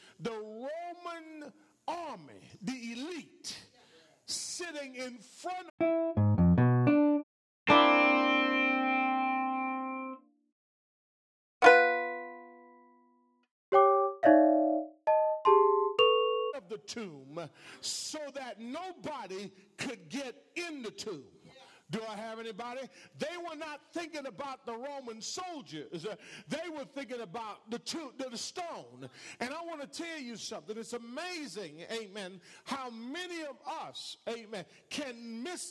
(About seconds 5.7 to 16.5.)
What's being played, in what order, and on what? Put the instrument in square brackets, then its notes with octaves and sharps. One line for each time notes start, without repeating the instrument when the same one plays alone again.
[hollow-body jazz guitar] E4
G#2
F2
B2
D4
[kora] A#3 D4 E4 [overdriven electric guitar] C4
[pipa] B3 F4 B4
[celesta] G4 C#5 G5 D6
D#4 C#5 D5 E5 F5
D#5 A5
G4 G#4 A5 C6
A4 B4 C#6 F7